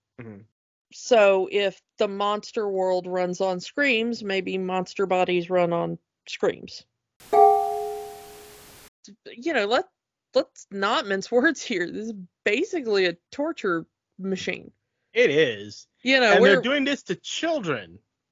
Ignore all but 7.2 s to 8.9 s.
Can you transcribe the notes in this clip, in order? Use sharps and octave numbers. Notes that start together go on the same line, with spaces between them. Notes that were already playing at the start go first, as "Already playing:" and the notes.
G#4 F5 G5 G#5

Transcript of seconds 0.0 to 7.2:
Mhm. So if the monster world runs on screams, maybe monster bodies run on screams.